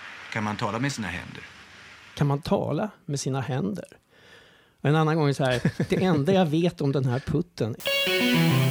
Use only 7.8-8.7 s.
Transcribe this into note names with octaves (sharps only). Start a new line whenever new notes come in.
C#5
F#4
B3
E3
C3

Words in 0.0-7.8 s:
Kan man tala med sina händer? Kan man tala med sina händer? Och En annan gång är så här, det enda jag vet om den här putten